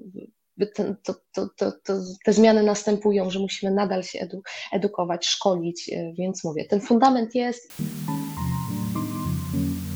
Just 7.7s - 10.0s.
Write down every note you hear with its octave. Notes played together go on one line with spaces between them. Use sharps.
D#3 G3 A#3
D#3 G#3 C#4 A5 B5
E2 C3 F3 A#5 C6
A2 F#3 A3 D4
D#3 G3 B3 D#4 C6 D6
F2 C#3 F3
F2 D3 F#3 A#3 C#4